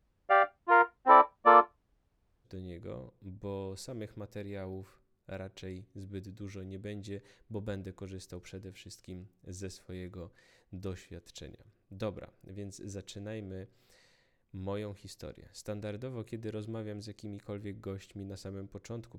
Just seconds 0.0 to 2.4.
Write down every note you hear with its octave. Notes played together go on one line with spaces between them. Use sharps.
G4 D5 F5
F4 A#4 F5
C4 E4 A4 D5
A#3 F4 A4 D5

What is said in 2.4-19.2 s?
do niego, bo samych materiałów raczej zbyt dużo nie będzie, bo będę korzystał przede wszystkim ze swojego doświadczenia. Dobra, więc zaczynajmy moją historię. Standardowo, kiedy rozmawiam z jakimikolwiek gośćmi, na samym początku